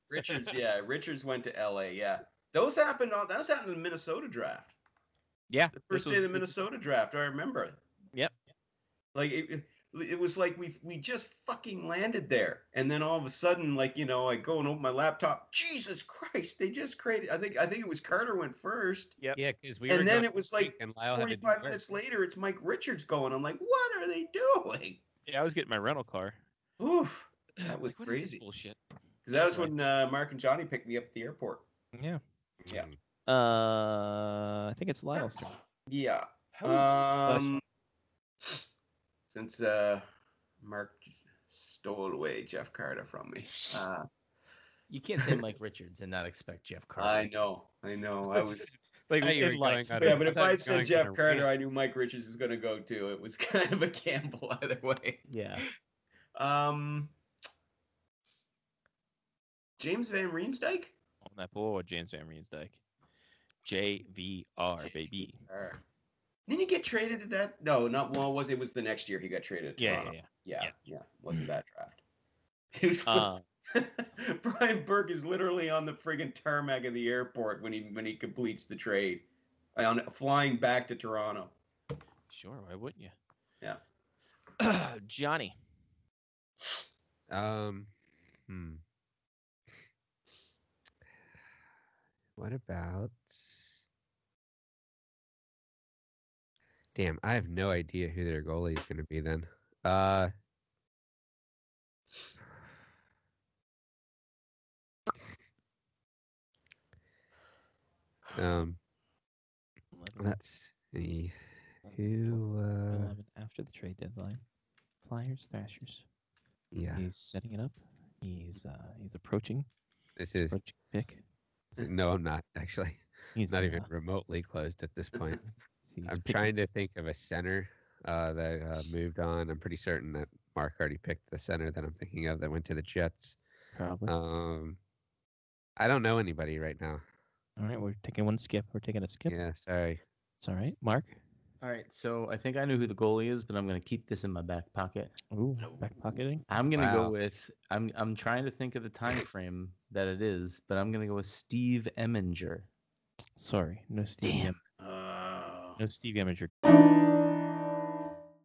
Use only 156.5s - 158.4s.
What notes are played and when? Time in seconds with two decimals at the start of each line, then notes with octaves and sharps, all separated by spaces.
156.63 E3 D4 D#4 D5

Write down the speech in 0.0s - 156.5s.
Richards, yeah, Richards went to L.A. Yeah, those happened. On, those happened in the Minnesota draft. Yeah, The first this day of the Minnesota draft, I remember. Yep. Like it, it, it was like we we just fucking landed there, and then all of a sudden, like you know, I go and open my laptop. Jesus Christ, they just created. I think I think it was Carter went first, yeah, Yeah, because we and then it was like and Lyle had to do 45 work. minutes later, it's Mike Richards going. I'm like, what are they doing? Yeah, I was getting my rental car. Oof, that was Like, what is this crazy. bullshit. Because that was when uh, Mark and Johnny picked me up at the airport. Yeah. Yeah. Mm. Uh, I think it's Lyle's turn. Yeah. Um, since uh, Mark stole away Jeff Carter from me. Uh, You can't say Mike Richards and not expect Jeff Carter. I know, I know. I was. Like I you were in life. going Yeah, but if I said Jeff Carter. I knew Mike Richards was going to go too. It was kind of a gamble either way. Yeah. Um, James Van Riemsdyk. On that board, James Van Riemsdyk. JVR, baby. Or- Didn't he get traded to that? No, not well. Was it was the next year he got traded? To Yeah, Toronto. yeah, yeah, Yeah. yeah. Wasn't that draft? He was. Uh, Brian Burke is literally on the friggin' tarmac of the airport when he when he completes the trade, on flying back to Toronto. sure, why wouldn't you? Yeah. Johnny. Um, hmm. What about? Damn, I have no idea who their goalie is going to be then. Uh, um, 11, let's see who. Uh, 11 after the trade deadline. Flyers, Thrashers. yeah, He's setting it up. He's uh he's approaching. this is Approaching pick. No, I'm not actually. He's Not even remotely closed at this point. I'm trying to think of a center uh, that uh, moved on. I'm pretty certain that Mark already picked the center that I'm thinking of that went to the Jets. probably. Um, I don't know anybody right now. all right, we're taking one skip. We're taking a skip. Yeah, sorry. It's all right. Mark. All right. So I think I know who the goalie is, but I'm going to keep this in my back pocket. Ooh, back pocketing. I'm going to Wow. go with. I'm. I'm trying to think of the time frame that it is, but I'm going to go with Steve Eminger. Sorry, no Steve. Damn. Em- Uh, no Steve Eminger.